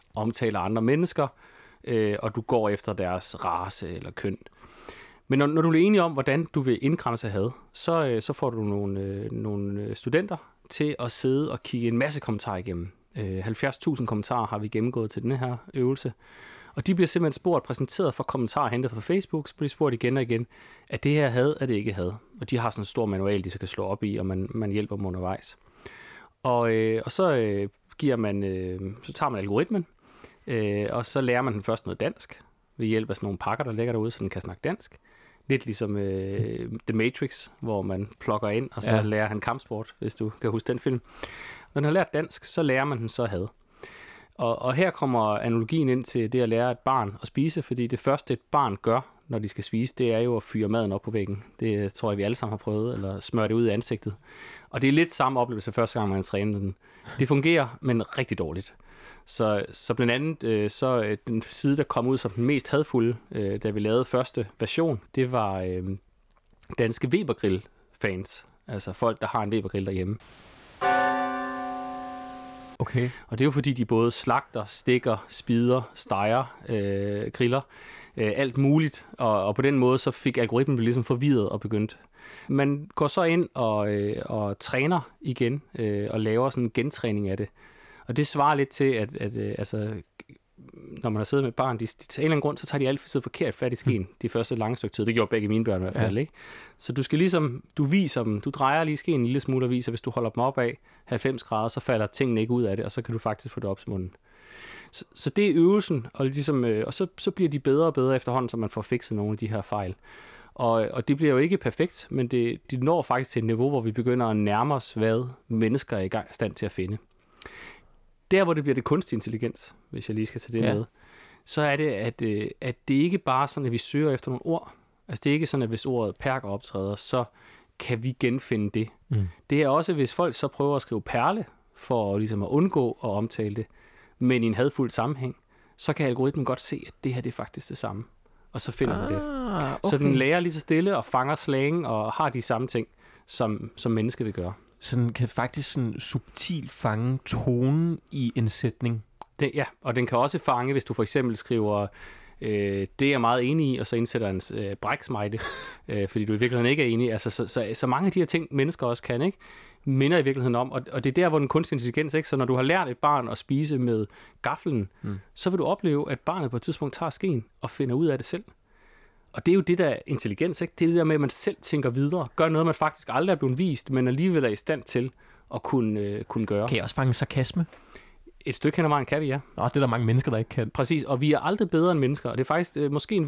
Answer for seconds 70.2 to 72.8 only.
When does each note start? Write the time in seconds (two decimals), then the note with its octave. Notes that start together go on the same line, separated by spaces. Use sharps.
70.82 C4 G4 C#5 F#5 A5